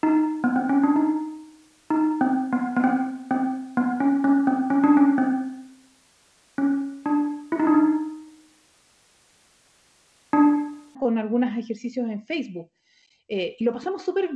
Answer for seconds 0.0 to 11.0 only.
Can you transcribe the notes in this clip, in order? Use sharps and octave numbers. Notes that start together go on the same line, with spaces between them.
D#4
B3
C4
C#4
D4
D#4
D#4
C4
B3
B3
C4
C4
B3
C#4
C#4
C4
C#4
D4
C#4
C4
C#4
D4
E4
D#4
D4
D#4
D4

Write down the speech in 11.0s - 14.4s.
con algunos ejercicios en Facebook. Eh, y lo pasamos súper